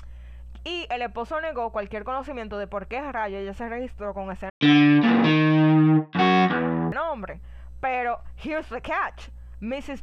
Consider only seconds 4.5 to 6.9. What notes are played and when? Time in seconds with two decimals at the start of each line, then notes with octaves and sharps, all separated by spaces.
4.63 D3
5.04 C#2 A#2
5.24 D#3
6.16 F#2 F#4
6.50 E2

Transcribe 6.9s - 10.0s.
nombre. Pero, here's the catch. Mrs.